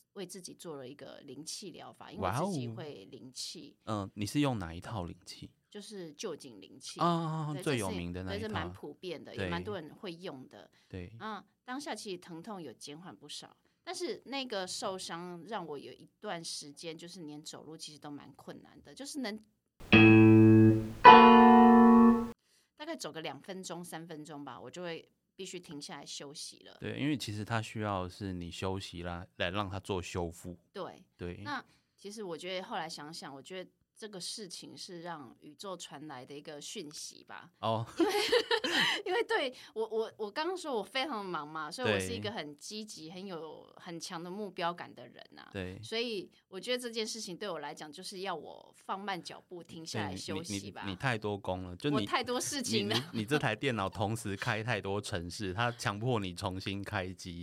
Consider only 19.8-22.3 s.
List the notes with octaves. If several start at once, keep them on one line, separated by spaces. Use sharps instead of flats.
A2
A#3 F#4 A4 B4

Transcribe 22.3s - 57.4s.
大概走个两分钟、三分钟吧，我就会必须停下来休息了。对，因为其实它需要是你休息啦，来让它做修复。对，对，那其实我觉得后来想想，我觉得这个事情是让宇宙传来的一个讯息吧，哦，因为 对我我我刚刚说我非常忙嘛，所以我是一个很积极、很有很强的目标感的人啊。对，所以我觉得这件事情对我来讲，就是要我放慢脚步，停下来休息吧你太多功了，就你我太多事情了你，你这台电脑同时开太多城市，它强迫你重新开机。